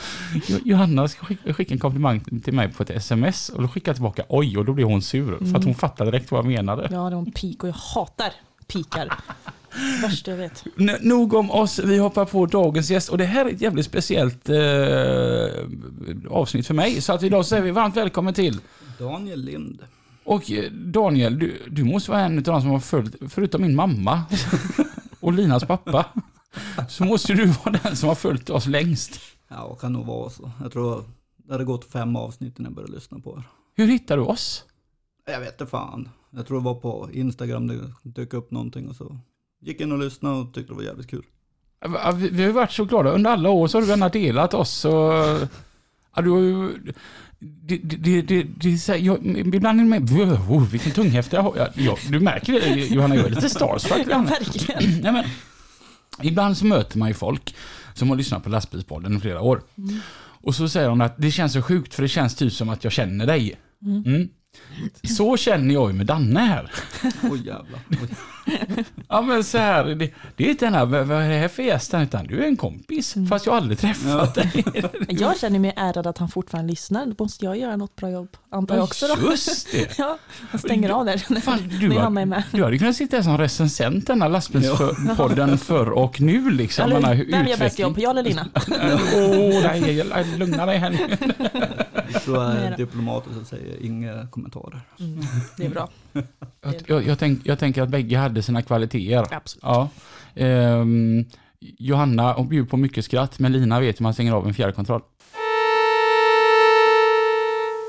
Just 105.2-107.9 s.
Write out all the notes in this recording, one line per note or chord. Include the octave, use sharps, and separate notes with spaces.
A4 A#4